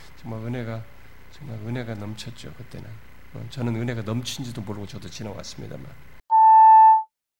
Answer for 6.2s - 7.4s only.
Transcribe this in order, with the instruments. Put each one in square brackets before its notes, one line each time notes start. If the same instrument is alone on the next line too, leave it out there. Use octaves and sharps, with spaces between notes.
[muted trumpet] A5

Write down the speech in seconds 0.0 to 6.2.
정말 은혜가 정말 은혜가 넘쳤죠. 그때는 어, 저는 은혜가 넘친지도 모르고 저도 지나왔습니다만